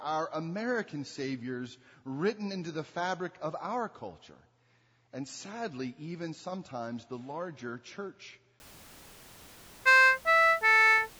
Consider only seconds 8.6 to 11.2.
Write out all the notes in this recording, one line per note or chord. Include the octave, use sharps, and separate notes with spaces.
C5
E5
A4